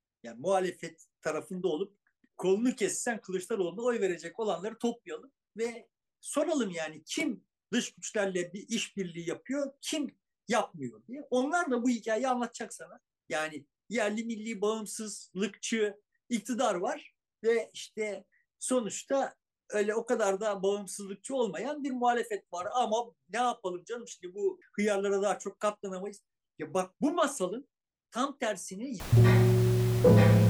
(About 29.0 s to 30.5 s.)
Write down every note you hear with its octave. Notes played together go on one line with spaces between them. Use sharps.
A#2 F#3
A2 F3 G#3 B4